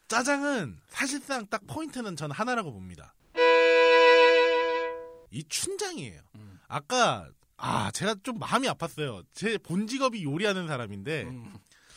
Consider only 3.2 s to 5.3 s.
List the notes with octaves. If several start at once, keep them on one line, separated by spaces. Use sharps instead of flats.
E4 B4